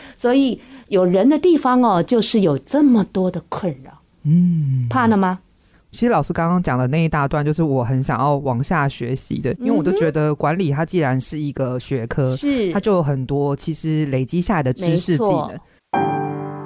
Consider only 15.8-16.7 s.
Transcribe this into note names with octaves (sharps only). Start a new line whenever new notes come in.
A1 G2 D3 G5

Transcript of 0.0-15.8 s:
所以有人的地方哦，就是有这么多的困扰。嗯，怕了吗？其实老师刚刚讲的那一大段，就是我很想要往下学习的，因为我都觉得管理它既然是一个学科，是它就有很多其实累积下来的知识技能。